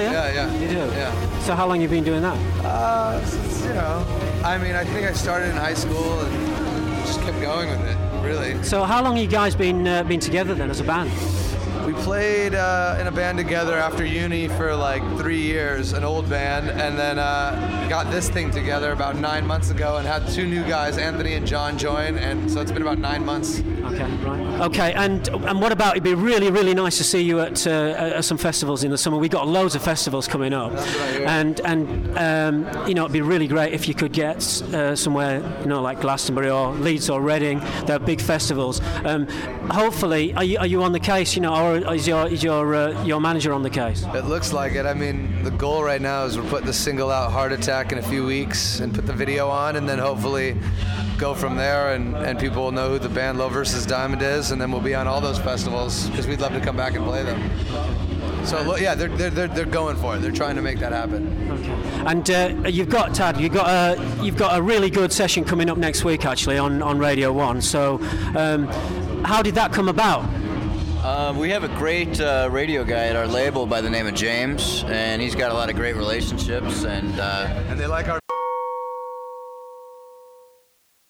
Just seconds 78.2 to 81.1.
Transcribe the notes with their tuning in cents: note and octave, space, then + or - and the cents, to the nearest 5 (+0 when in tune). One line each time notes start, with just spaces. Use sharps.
B4 +30 A#5 +0 C#6 +0